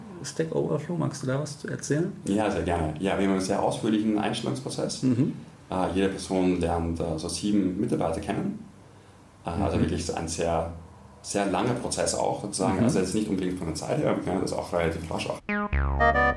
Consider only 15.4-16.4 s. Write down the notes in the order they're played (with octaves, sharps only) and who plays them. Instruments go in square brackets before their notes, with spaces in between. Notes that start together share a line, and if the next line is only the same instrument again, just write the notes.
[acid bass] G#3
C#2
[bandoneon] A#3 D#5
B3 D5